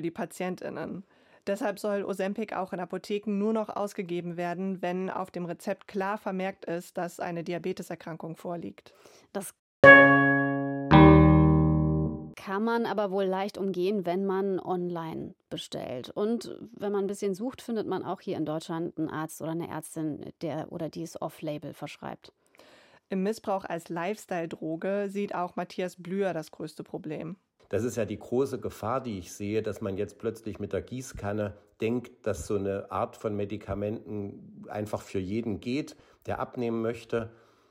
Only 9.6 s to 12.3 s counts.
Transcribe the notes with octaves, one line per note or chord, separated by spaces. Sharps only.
C#3 C#5
D#2 G3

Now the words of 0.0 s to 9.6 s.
die Patientinnen. Deshalb soll Ozempic auch in Apotheken nur noch ausgegeben werden, wenn auf dem Rezept klar vermerkt ist, dass eine Diabeteserkrankung vorliegt. Das